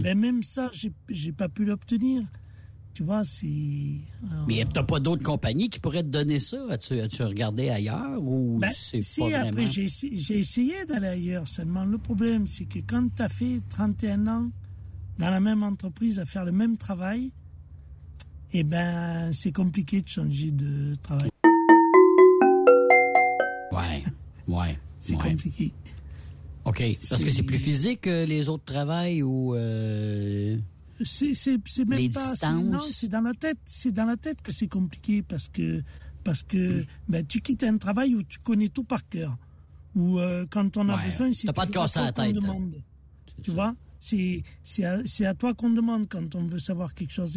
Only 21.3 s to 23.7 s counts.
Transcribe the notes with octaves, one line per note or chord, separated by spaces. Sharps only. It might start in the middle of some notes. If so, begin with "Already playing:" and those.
E4
E4
F#4
F#4
C#4
B4
F#5
F#5
C#5